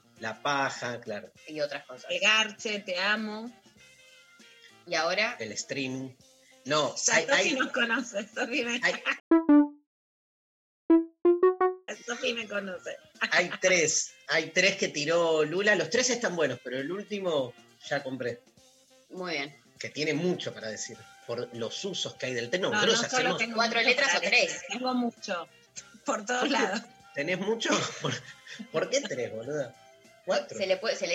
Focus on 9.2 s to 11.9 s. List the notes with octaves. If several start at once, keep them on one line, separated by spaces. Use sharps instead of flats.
E4
D4
E4
F4
F#4
F#4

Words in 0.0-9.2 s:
La paja, claro. y otras cosas. El garche, te amo. Y ahora, El streaming. No, hay, Sofi hay, nos conoce, Sofi me, hay-